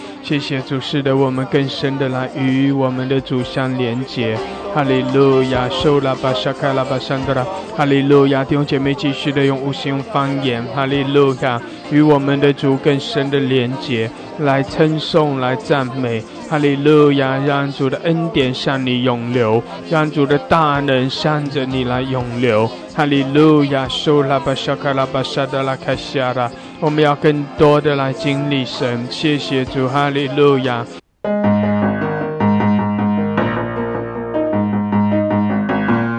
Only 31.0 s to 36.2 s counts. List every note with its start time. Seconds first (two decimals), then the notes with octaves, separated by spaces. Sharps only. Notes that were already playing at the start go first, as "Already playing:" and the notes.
31.24 G#3
31.44 G#2
31.63 G#3
31.82 G#1
32.01 D#3
32.21 D#3
32.40 G#2
32.60 G#2
32.79 G#2
32.98 G#2
33.17 D#3
33.37 A#1
33.57 A#1
33.76 A#3
33.95 A#1
34.15 A#3
34.34 D#4
34.53 G#2
34.73 G#2
34.92 G#2
35.11 D#4
35.30 G#2
35.50 G#1
35.69 G#1
35.88 A#2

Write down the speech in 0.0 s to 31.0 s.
谢谢主，使得我们更深的来与我们的主相连接。哈利路亚，苏拉巴沙卡拉巴山德拉，哈利路亚，弟兄姐妹继续的用无形方言，哈利路亚，与我们的主更深的连接，来称颂，来赞美，哈利路亚，让主的恩典向你涌流，让主的大能向着你来涌流，哈利路亚，受拉巴沙卡拉巴沙德拉卡西亚拉，我们要更多的来经历神，谢谢主，哈利路亚。